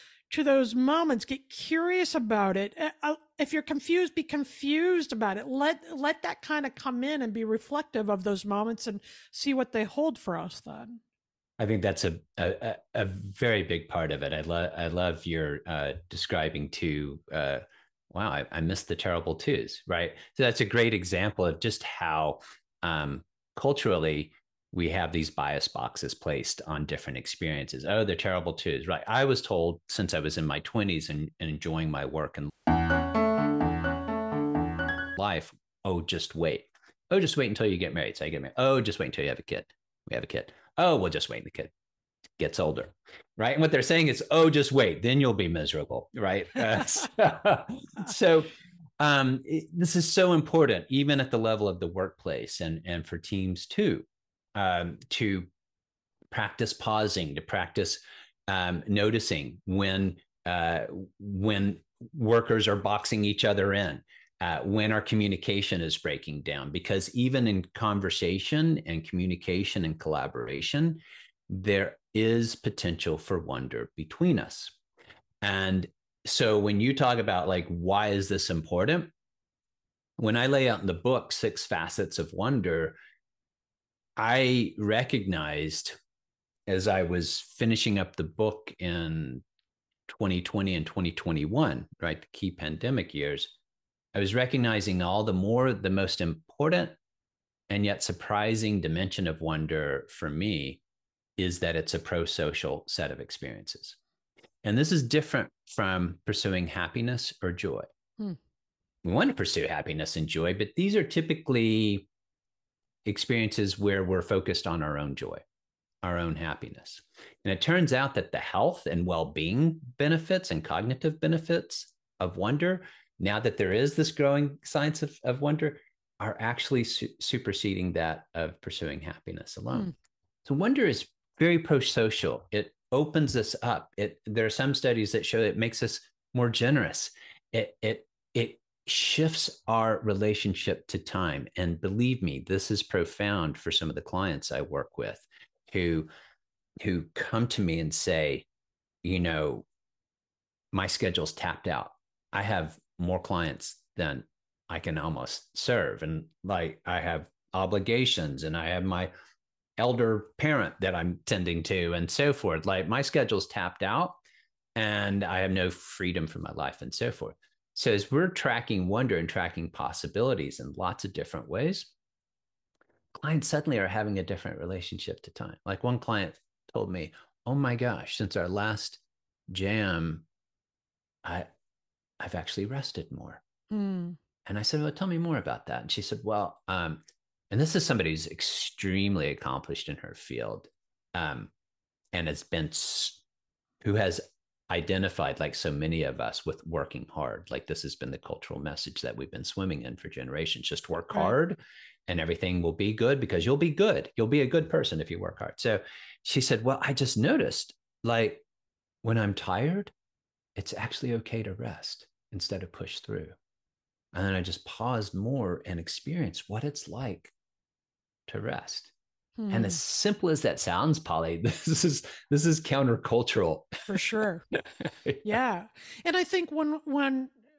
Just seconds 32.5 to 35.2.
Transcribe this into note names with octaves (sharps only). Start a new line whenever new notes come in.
E2
C#4 F#6
A3
D3
E2
C#4 F#6
A3
D3
E2
C#4 F#6
G#6
F#6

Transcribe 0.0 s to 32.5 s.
to those moments. Get curious about it. Uh, uh, if you're confused be confused about it. Let let that kind of come in and be reflective of those moments and see what they hold for us then. I think that's a a, a very big part of it. I love i love your uh, describing to uh, wow I, I missed the terrible twos right? So that's a great example of just how um, culturally we have these bias boxes placed on different experiences. Oh, they're terrible twos, right? I was told since I was in my 20s and, and enjoying my work and